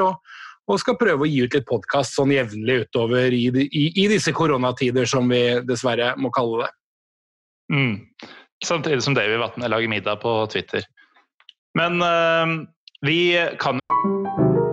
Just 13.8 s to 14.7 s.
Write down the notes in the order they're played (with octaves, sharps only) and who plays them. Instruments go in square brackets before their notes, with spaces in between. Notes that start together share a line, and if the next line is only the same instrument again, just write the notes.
[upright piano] B5 C#6
G3
G5
D#2 C3 F#3
G#4 A#4